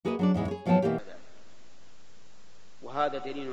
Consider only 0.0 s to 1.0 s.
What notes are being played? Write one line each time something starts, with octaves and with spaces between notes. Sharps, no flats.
A#3 F#4 G#4 B4 D5 D#5
F#3 D4 D5
E2 G#2 G#3 E4
G#4 C#5
G#2 F3 F#3 B3 G5 A5
B2 D#3 E3 A#3 G4